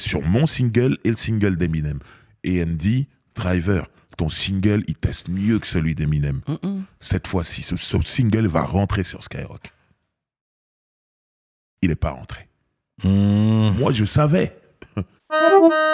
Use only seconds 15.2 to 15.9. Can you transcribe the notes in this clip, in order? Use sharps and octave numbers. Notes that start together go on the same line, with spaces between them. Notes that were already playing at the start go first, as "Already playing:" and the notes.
D#4
E4
G4
E4
D#4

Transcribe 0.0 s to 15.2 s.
sur mon single et le single d'Eminem. Et elle me dit, Driver, ton single, il teste mieux que celui d'Eminem. Cette fois-ci, ce, ce single va rentrer sur Skyrock. Il n'est pas rentré. Hmm. Moi, je savais.